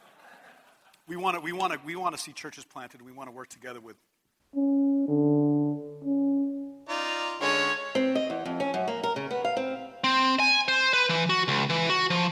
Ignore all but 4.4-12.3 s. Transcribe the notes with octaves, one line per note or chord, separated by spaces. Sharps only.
C#4
D3
C#4
D#4 F4 D5
D3 G#3 C#4 C#5
C4
D#5
E2
F2
C#4
F#2
A#3
A#4
C#3
B3
F5
C4
C4
G#5
C5
B4
E3
F#4
C#2
E3
F#4
F3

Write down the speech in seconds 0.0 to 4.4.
We want to, we want to, we want to see churches planted. We want to work together with,